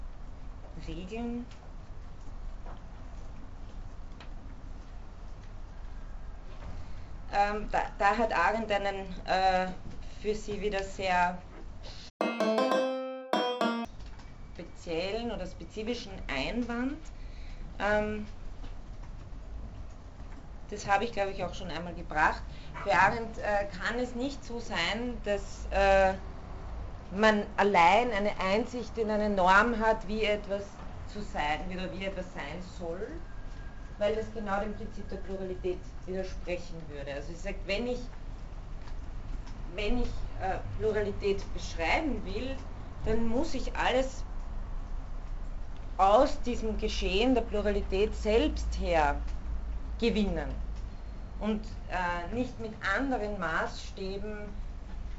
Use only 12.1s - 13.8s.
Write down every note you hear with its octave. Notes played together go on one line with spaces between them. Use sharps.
A#3
A3
C4
C4
B3
A#3